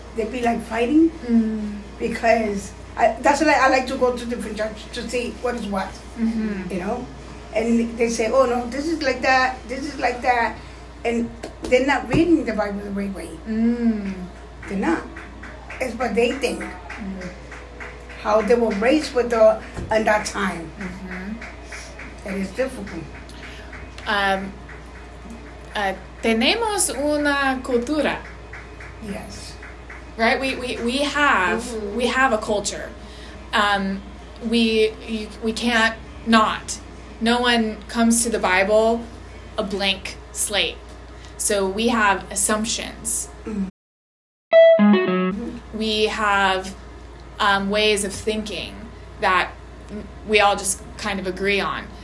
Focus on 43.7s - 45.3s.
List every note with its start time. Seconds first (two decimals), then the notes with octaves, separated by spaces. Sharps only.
44.53 E5
44.79 G#3
44.93 F#4
45.08 F#3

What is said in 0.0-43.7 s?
they be like fighting because I, that's why I like to go to different churches to see what is what. You know, and they say, "Oh no, this is like that. This is like that," and they're not reading the Bible the right way. They're not. It's what they think. How they were raised with the in that time. And it's difficult. Um, uh, tenemos una cultura, Yes. Right? We, we, we have we have a culture. Um, we you, we can't not. No one comes to the Bible a blank slate. So we have assumptions.